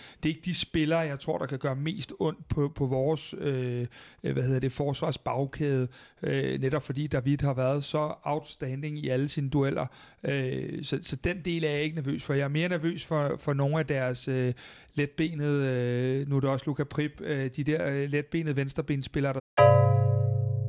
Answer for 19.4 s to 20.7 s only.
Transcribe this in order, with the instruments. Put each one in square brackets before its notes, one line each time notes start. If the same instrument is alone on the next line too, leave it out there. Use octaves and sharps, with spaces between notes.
[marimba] G#2 C3 D5 F5 G#6